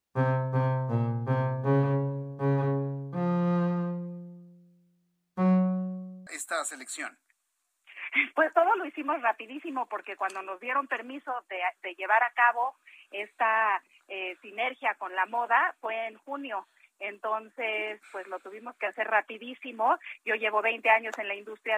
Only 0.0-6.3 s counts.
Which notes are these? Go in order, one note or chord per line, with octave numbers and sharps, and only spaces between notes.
C3
C3
A#2
C3
C#3
C#3
F3
F#3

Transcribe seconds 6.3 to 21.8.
esta selección? Pues todo lo hicimos rapidísimo porque cuando nos dieron permiso de, de llevar a cabo esta eh, sinergia con la moda fue en junio entonces, pues lo tuvimos que hacer rapidísimo. Yo llevo 20 años en la industria